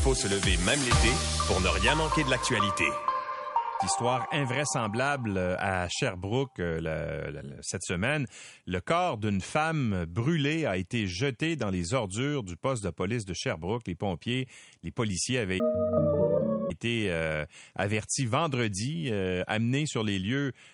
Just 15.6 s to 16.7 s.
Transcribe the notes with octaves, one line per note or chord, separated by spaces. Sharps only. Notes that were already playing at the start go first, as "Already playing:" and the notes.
Already playing: A#3 D#5
F#2
D#5
D#3 D5
A4
F#3 A#4
B4
C5
A3 C#5